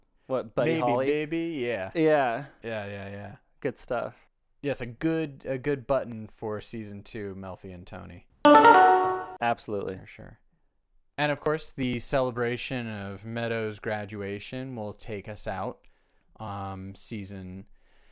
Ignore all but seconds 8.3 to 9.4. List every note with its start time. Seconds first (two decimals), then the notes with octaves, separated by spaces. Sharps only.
8.45 D4
8.55 A4
8.65 A#4
8.74 F#4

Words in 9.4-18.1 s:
Absolutely. For sure. And of course, the celebration of Meadows' graduation will take us out. Um, season